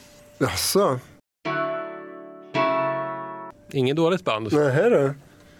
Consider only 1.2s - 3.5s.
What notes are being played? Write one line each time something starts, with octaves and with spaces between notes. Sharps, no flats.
D3 F#3 A3 E4
C#3 F#3 A3 E4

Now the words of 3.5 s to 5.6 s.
Inget dåligt band. nähä du.